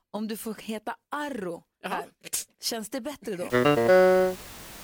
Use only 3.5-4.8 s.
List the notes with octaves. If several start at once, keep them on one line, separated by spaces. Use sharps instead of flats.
B2
D3
A#2
F#3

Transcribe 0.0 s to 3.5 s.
om du får heta Arro här, känns det bättre då?